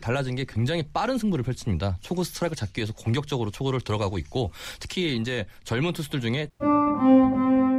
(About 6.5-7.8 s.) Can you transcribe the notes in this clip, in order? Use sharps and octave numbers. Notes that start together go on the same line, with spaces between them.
D4
C4
C4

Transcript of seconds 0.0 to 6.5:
달라진 게 굉장히 빠른 승부를 펼칩니다. 초구 스트라이크 잡기 위해서 공격적으로 초구를 들어가고 있고 특히 이제 젊은 투수들 중에